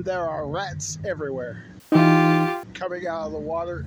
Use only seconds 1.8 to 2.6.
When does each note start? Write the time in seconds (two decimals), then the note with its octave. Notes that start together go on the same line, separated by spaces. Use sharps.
1.92 E3 D#4 F4 G4